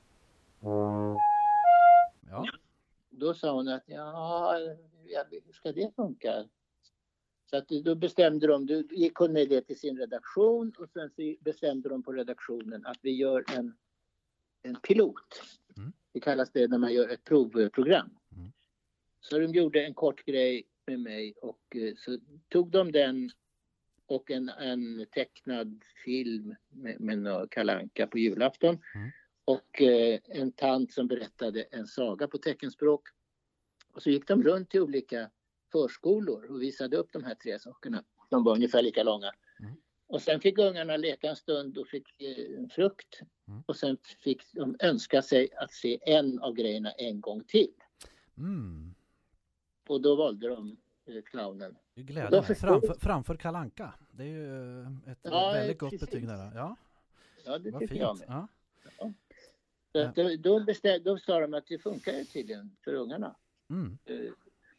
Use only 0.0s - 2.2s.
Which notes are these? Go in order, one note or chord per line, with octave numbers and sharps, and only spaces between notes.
G#2
G#5
F5